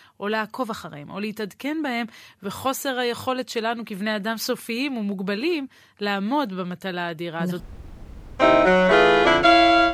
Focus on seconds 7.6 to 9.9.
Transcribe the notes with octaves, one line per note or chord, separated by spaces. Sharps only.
D#2 C3 C4 D#4 E4 E5
F#3
E3 A3 E4 F4 G#4
F2 D3 D4 E4
E4 C#5 E5 F5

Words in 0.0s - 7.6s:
או לעקוב אחריהם, או להתעדכן בהם, וחוסר היכולת שלנו כבני אדם סופיים ומוגבלים לעמוד במטלה האדירה הזאת.